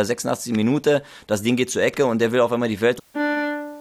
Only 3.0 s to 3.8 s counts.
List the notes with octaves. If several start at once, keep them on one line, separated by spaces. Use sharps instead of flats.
D4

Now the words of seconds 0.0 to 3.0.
86. Minute, das Ding geht zur Ecke und der will auf einmal die Welt